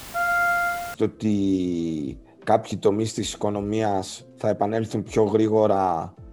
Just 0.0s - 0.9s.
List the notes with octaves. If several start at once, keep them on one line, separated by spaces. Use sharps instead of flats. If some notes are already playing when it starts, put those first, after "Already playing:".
F5